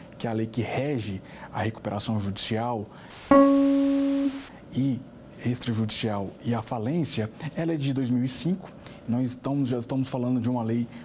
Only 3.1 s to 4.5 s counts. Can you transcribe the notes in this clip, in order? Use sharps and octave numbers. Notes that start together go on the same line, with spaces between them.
C#4